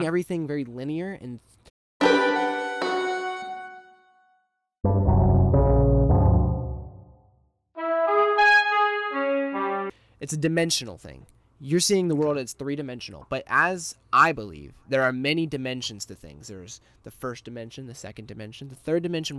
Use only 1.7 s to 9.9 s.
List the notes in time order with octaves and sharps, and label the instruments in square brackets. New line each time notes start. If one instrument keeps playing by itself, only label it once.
[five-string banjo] D4 G4 B4 [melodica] B5
[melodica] F#5
[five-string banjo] F#4
[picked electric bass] G2
E1 C2 F#2
A#1 C#3
C#2 G2 B2 F3
[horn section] E4
G#4
G#5
G#4
C#4
G3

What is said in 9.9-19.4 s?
it's a dimensional thing. You're seeing the world as three dimensional. But as I believe, there are many dimensions to things. There's the first dimension, the second dimension, the third dimension,